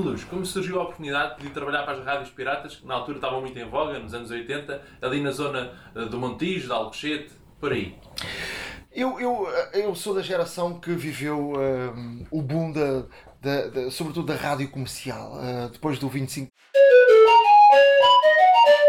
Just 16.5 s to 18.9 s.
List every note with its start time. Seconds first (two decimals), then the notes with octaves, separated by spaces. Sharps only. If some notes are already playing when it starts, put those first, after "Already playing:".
16.75 C#5
16.90 B4
17.08 A4
17.26 A#5
17.44 G#5
17.71 C#5
18.02 B5
18.22 D#5
18.38 F#5
18.54 A#5
18.65 D5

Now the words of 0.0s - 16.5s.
Luz, como surgiu a oportunidade de trabalhar para as rádios piratas, que na altura estavam muito em voga, nos anos 80, ali na zona eh, do Montijo, de Alcochete, por aí? Eu, eu, eu sou da geração que viveu um, o boom da, da, da, sobretudo da rádio comercial, uh, depois do 25